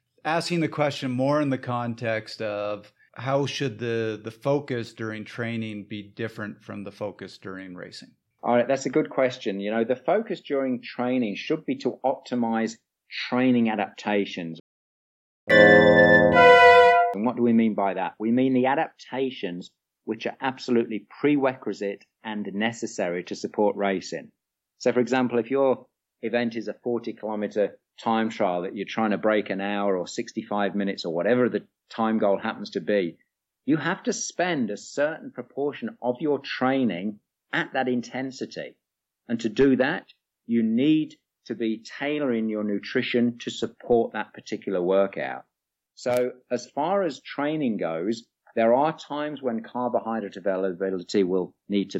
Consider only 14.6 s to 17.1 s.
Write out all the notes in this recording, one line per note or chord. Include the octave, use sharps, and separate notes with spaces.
E2 G#2 C5 C#5 A6 B6
B4 F5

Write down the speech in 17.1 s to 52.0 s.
And what do we mean by that? We mean the adaptations which are absolutely prerequisite and necessary to support racing. So for example, if your event is a 40 kilometer time trial that you're trying to break an hour or 65 minutes or whatever the time goal happens to be, you have to spend a certain proportion of your training at that intensity. And to do that, you need to be tailoring your nutrition to support that particular workout. So as far as training goes, there are times when carbohydrate availability will need to